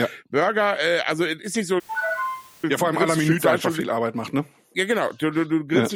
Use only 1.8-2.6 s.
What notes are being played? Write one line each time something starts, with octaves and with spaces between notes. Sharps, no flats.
A5
F#6
E5
F#6
C6